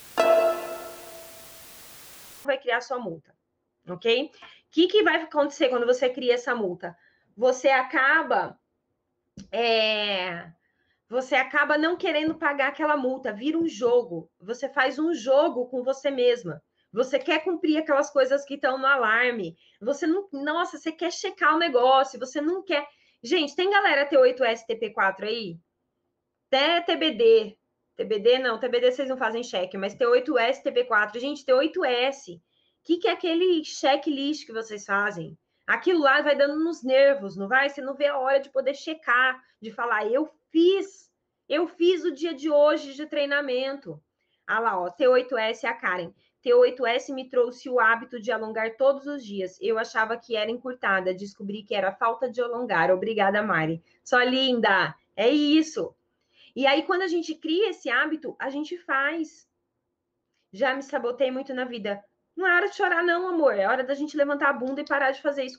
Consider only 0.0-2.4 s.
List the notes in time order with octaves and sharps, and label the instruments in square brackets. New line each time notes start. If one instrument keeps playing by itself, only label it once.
[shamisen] F4 E5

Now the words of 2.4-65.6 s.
vai criar sua multa, ok? O que, que vai acontecer quando você cria essa multa? Você acaba. É, você acaba não querendo pagar aquela multa, vira um jogo. Você faz um jogo com você mesma. Você quer cumprir aquelas coisas que estão no alarme. Você não, nossa, você quer checar o negócio, você não quer. Gente, tem galera T8S, TP4 aí? Até TBD. TBD não, TBD vocês não fazem cheque, mas T8S, TP4. Gente, T8S. O que, que é aquele checklist que vocês fazem? Aquilo lá vai dando nos nervos, não vai? Você não vê a hora de poder checar, de falar, eu fiz, eu fiz o dia de hoje de treinamento. Ah lá, ó, T8S a Karen. T8S me trouxe o hábito de alongar todos os dias. Eu achava que era encurtada, descobri que era falta de alongar. Obrigada, Mari. Só linda. É isso. E aí, quando a gente cria esse hábito, a gente faz. Já me sabotei muito na vida. Não é hora de chorar, não, amor. É hora da gente levantar a bunda e parar de fazer isso